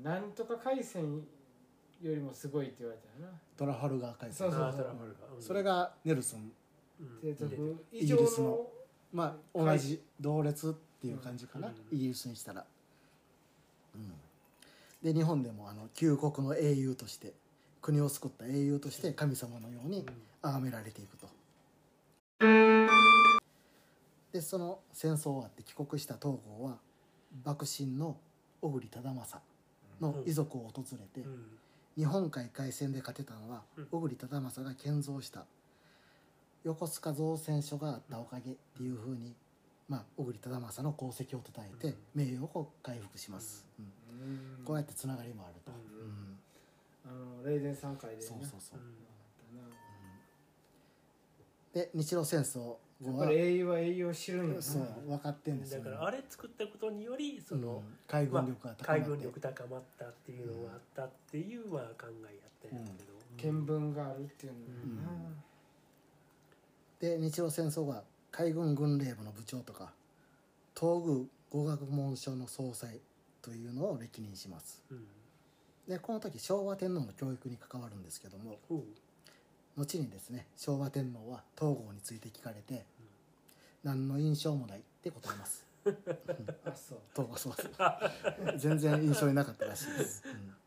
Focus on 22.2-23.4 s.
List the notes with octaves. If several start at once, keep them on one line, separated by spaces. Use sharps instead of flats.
A3
D6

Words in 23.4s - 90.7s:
でその戦争終わって帰国した東郷は幕臣の小栗忠政の遺族を訪れて、うん日本海海戦で勝てたのはうん。小栗忠政が建造した横須賀造船所があったおかげっていうふうに、まあ、小栗忠政の功績をたたえて名誉を回復します、うん。うん。こうやってつながりもあると、ううん。んあの霊殿三回でね。そうそうそう。で日露戦争後はやっぱり英雄は英雄を知るんそう分かってんですよ。だからあれ作ったことによりその、うん海軍力が高まって、海軍力高まったっていうのがあったっていうまあ考えやったんやけど、見聞があるっていうので日露戦争後は海軍軍令部の部長とか東宮語学文書の総裁というのを歴任します。うん。でこの時昭和天皇の教育に関わるんですけどもほう後にですね昭和天皇は東郷について聞かれて、何の印象もないって答えます。あそう。東郷そうそう全然印象になかったらしいです、